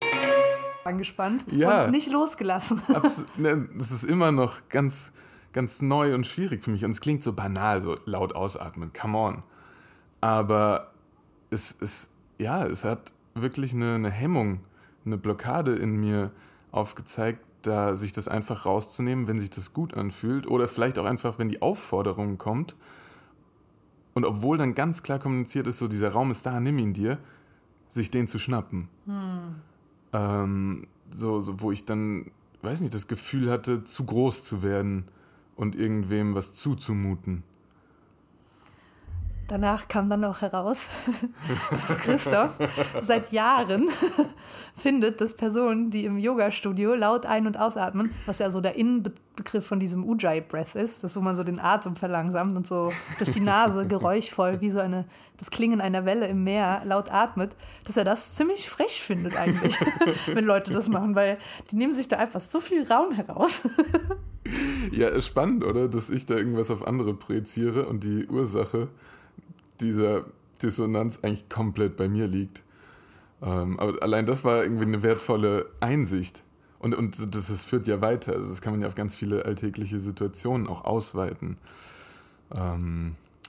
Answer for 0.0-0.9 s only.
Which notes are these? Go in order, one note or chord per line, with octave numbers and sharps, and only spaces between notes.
A#4
C#4
C#5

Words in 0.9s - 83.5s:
angespannt ja, und nicht losgelassen. Ne, das ist immer noch ganz, ganz neu und schwierig für mich. Und es klingt so banal, so laut ausatmen, come on. Aber es, es, ja, es hat wirklich eine, eine Hemmung, eine Blockade in mir aufgezeigt, da sich das einfach rauszunehmen, wenn sich das gut anfühlt oder vielleicht auch einfach, wenn die Aufforderung kommt. Und obwohl dann ganz klar kommuniziert ist, so dieser Raum ist da, nimm ihn dir, sich den zu schnappen. Hm. Ähm, so, so, wo ich dann, weiß nicht, das Gefühl hatte, zu groß zu werden und irgendwem was zuzumuten. Danach kam dann auch heraus, dass Christoph seit Jahren findet, dass Personen, die im Yoga-Studio laut ein- und ausatmen, was ja so der Innenbegriff von diesem Ujjayi-Breath ist, das wo man so den Atem verlangsamt und so durch die Nase geräuschvoll wie so eine, das Klingen einer Welle im Meer laut atmet, dass er das ziemlich frech findet eigentlich, wenn Leute das machen, weil die nehmen sich da einfach so viel Raum heraus. ja, spannend, oder? Dass ich da irgendwas auf andere projiziere und die Ursache dieser Dissonanz eigentlich komplett bei mir liegt. Ähm, aber allein das war irgendwie eine wertvolle Einsicht. Und, und das, das führt ja weiter. Also das kann man ja auf ganz viele alltägliche Situationen auch ausweiten. Ähm,